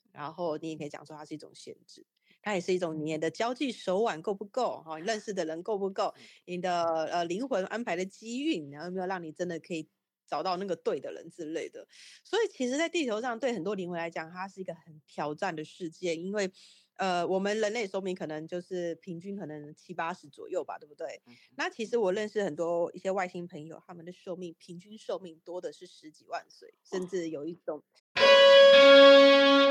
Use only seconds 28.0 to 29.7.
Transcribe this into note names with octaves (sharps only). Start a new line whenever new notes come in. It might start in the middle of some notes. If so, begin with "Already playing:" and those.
B4 C#5
C#4